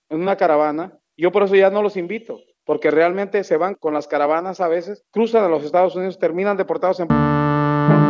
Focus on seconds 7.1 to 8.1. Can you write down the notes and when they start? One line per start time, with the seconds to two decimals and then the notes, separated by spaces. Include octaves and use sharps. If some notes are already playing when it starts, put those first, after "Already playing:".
Already playing: D#2 D3 D#3 A#3
7.88 D#3 G#3 D4 F4